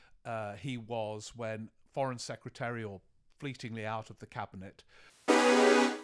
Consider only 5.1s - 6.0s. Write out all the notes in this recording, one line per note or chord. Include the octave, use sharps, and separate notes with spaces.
B3 C#4 D#4 G4 G#4 B4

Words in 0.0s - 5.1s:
uh, he was, when Foreign Secretary or fleetingly out of the cabinet,